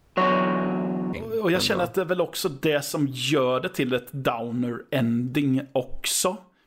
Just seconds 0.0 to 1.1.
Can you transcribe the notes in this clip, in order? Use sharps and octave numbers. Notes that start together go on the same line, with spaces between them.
E2 D3 F#3 C#5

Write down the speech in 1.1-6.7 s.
ju, och jag känner att det är väl också det som gör det till ett downer ending också.